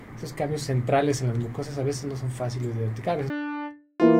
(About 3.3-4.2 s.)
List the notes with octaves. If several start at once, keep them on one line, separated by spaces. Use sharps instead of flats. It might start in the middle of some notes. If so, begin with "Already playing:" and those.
Already playing: D4
E3 A#3 F4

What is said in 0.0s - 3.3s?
esos cambios centrales en las mucosas a veces no son fáciles de detectar, a veces